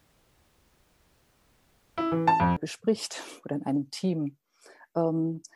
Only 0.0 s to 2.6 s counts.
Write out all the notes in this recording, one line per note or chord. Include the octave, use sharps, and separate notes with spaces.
E4
E3
A5
F2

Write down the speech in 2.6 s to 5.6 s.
bespricht oder in einem Team. Ähm,